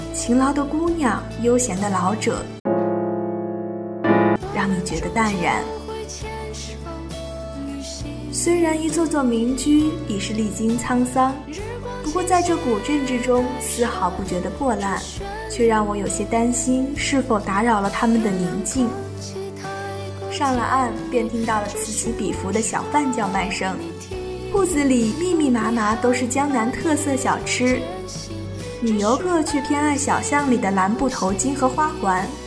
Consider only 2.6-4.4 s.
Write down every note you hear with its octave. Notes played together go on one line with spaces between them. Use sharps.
A2 F3 G#3 C#5
A2 F3 G#3 D5